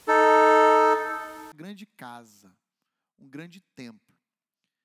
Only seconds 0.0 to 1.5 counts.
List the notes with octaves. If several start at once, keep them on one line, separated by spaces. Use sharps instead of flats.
D#4 A4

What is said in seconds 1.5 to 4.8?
grande casa um grande templo.